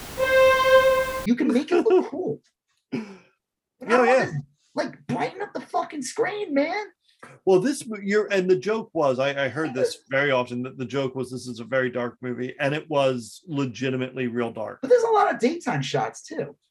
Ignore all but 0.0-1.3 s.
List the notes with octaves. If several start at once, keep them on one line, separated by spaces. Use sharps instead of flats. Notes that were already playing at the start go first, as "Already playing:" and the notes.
C5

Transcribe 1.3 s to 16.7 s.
You can make it look cool. Oh, yeah. like brighten up the fucking screen, man. Well, this you're and the joke was I, I heard this very often that the joke was this is a very dark movie, and it was legitimately real dark. But there's a lot of daytime shots too.